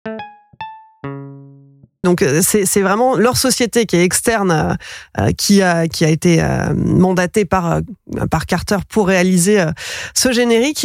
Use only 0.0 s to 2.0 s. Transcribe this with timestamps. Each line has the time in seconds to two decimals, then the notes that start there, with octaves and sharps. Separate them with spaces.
0.06 A3
0.19 G#5
0.61 A5
1.04 C#3